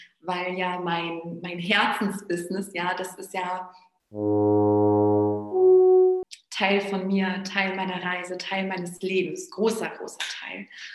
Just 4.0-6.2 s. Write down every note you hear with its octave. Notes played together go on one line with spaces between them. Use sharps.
G#2
F#4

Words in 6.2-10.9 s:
Teil von mir, Teil meiner Reise, Teil meines Lebens, großer, großer Teil.